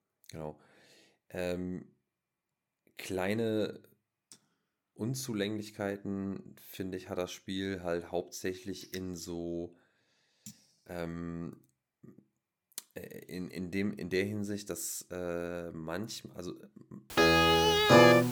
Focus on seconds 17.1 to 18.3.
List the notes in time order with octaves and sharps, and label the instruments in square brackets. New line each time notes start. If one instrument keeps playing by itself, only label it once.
[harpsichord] E2 [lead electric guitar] G#4
[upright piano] B2 B4 [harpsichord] E3 F3 [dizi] D5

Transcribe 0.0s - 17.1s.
genau. Ähm, kleine Unzulänglichkeiten, finde ich, hat das Spiel halt hauptsächlich in so ähm, äh, in, in, dem, in der Hinsicht, dass äh, manchmal, also